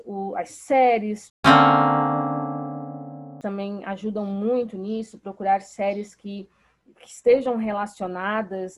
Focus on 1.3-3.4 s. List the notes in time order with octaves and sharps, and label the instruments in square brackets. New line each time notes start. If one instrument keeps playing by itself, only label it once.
[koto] D3 A#3 C4 C#4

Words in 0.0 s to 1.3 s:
o, as séries